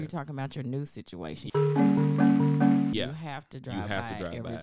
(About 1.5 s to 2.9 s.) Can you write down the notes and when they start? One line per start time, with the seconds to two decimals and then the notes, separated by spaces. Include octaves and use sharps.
1.55 D3 G#4
1.76 G3 A#3 C#4
1.98 D3
2.19 G3 A#3 C#4
2.40 D3
2.61 G3 A#3 C#4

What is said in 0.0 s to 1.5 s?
you're talking about your new situation.